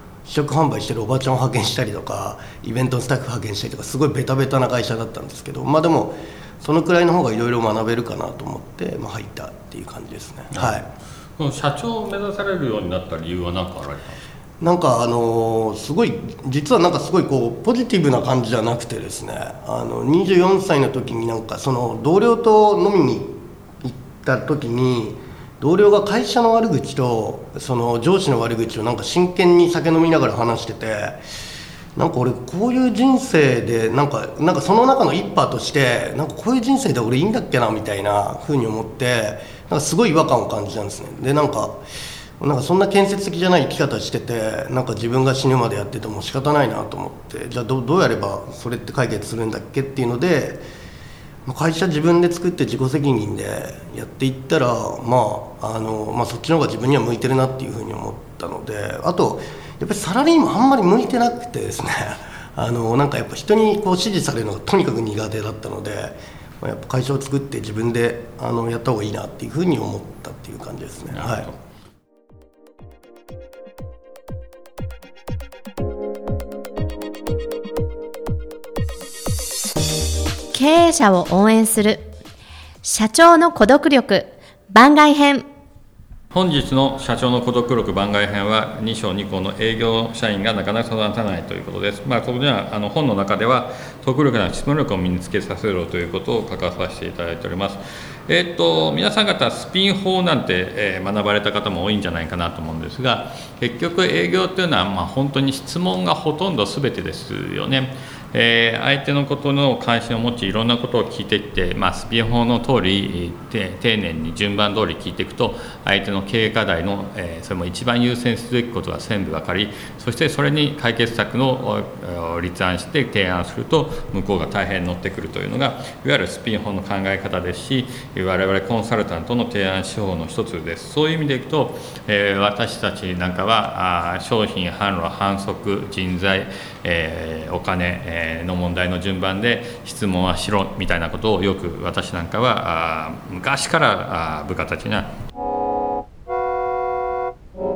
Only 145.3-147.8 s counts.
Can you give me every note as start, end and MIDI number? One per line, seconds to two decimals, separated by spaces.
145.34 145.99 44
145.34 145.99 59
145.34 145.99 61
146.28 147.28 66
146.28 147.28 71
146.28 147.28 77
147.54 147.73 40
147.54 147.73 44
147.54 147.73 54
147.54 147.73 55